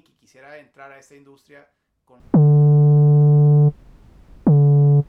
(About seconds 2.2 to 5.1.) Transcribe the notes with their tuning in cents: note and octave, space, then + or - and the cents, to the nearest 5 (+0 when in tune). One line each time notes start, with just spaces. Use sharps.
D3 +5
D3 -35